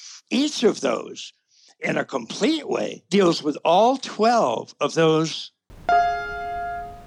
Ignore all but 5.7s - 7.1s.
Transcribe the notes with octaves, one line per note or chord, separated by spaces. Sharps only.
G#4 F5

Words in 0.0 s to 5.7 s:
each of those in a complete way deals with all 12 of those